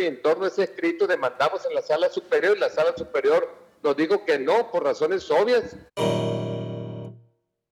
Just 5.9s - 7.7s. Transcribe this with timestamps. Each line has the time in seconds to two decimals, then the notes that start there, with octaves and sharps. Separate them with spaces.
5.97 F#2 A#2 D#3 G3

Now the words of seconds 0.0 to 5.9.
y en torno a ese escrito demandamos en la sala superior y la sala superior nos dijo que no, por razones obvias.